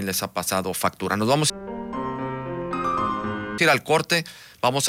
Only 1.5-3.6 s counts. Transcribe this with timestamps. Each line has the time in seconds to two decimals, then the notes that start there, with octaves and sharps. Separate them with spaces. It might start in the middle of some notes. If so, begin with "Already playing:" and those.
Already playing: G3
1.67 A#3
1.93 C3 C6
2.18 C3
2.45 F3
2.71 C4 D#6
2.84 D6
2.97 G#2 C6
3.24 G#2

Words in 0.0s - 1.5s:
les ha pasado factura. Nos vamos